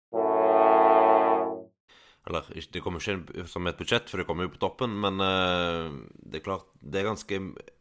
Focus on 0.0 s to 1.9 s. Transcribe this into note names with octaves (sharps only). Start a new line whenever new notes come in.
F#2 A2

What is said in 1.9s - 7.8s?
Eller det kommer ikke som et budsjett, for det kommer jo på toppen, men eh, det er klart Det er ganske